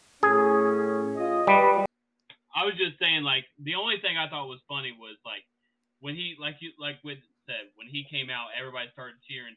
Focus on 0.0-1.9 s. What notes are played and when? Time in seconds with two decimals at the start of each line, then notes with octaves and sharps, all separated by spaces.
0.23 A2 C#4 G#4
1.17 F4 D#5
1.47 G3 B4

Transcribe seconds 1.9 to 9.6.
I was just saying, like, the only thing I thought was funny was like when he, like you, like with said, when he came out, everybody started cheering.